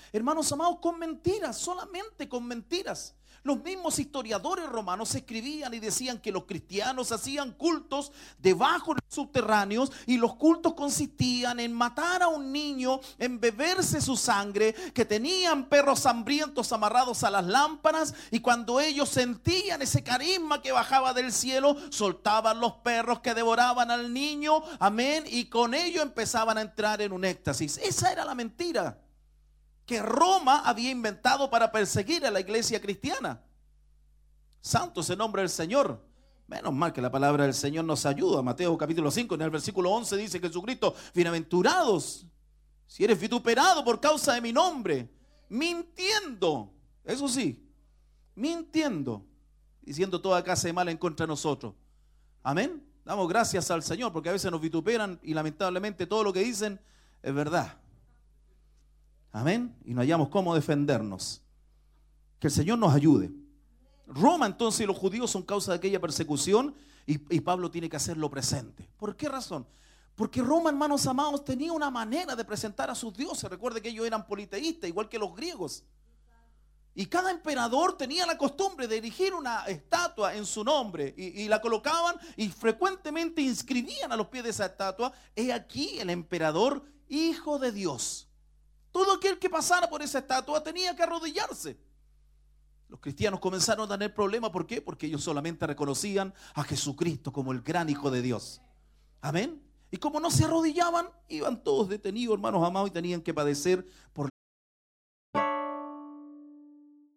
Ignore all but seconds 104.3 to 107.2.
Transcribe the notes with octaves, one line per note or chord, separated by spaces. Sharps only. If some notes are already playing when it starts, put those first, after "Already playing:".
D4 C#5 E5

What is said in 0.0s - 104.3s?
Hermanos amados, con mentiras, solamente con mentiras. Los mismos historiadores romanos escribían y decían que los cristianos hacían cultos debajo de los subterráneos y los cultos consistían en matar a un niño, en beberse su sangre, que tenían perros hambrientos amarrados a las lámparas y cuando ellos sentían ese carisma que bajaba del cielo, soltaban los perros que devoraban al niño, amén, y con ello empezaban a entrar en un éxtasis. Esa era la mentira que Roma había inventado para perseguir a la iglesia cristiana. Santo es el nombre del Señor. Menos mal que la palabra del Señor nos ayuda. Mateo capítulo 5, en el versículo 11 dice Jesucristo, bienaventurados si eres vituperado por causa de mi nombre, mintiendo, eso sí, mintiendo, diciendo toda clase de mal en contra de nosotros. Amén. Damos gracias al Señor porque a veces nos vituperan y lamentablemente todo lo que dicen es verdad. Amén. Y no hallamos cómo defendernos. Que el Señor nos ayude. Roma entonces y los judíos son causa de aquella persecución y, y Pablo tiene que hacerlo presente. ¿Por qué razón? Porque Roma, hermanos amados, tenía una manera de presentar a sus dioses. Recuerde que ellos eran politeístas, igual que los griegos. Y cada emperador tenía la costumbre de erigir una estatua en su nombre y, y la colocaban y frecuentemente inscribían a los pies de esa estatua, he aquí el emperador, hijo de Dios. Todo aquel que pasara por esa estatua tenía que arrodillarse. Los cristianos comenzaron a tener problemas, ¿por qué? Porque ellos solamente reconocían a Jesucristo como el gran Hijo de Dios. Amén. Y como no se arrodillaban, iban todos detenidos, hermanos amados, y tenían que padecer por